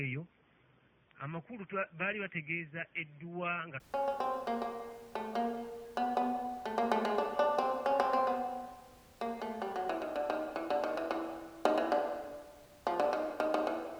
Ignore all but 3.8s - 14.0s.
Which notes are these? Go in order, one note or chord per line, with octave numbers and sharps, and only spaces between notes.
C#4
C#4
C4
A#3
A#3
A3
A#3
B3
B3
A3
A#3
A3
G#3
D4
D4
C4
C#4
C4
C4
B3
A#3
A3
G3
F#3
E3
D#3
D3
D#3
E3
D3
D#3
E3
E3
D#3
E3
D3
F3
D3
D#3
D#3
D#3
E3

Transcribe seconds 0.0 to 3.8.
eyo amakulu baali bategeeza edduwa nga